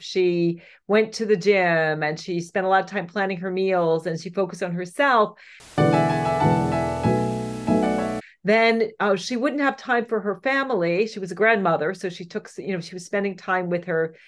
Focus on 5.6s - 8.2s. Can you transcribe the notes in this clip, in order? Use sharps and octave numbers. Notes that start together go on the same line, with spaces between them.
E1 E2 D3 D5 F#5
E5 G#5
E5 G#5
E5 G#5
E1 E2 D3 F#5 A5
E5 G#5
B1 B2 A3 E5 G#5
B1 B2 A3 E5 G#5
D5 F#5
C#5 E5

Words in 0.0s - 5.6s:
she went to the gym and she spent a lot of time planning her meals and she focused on herself,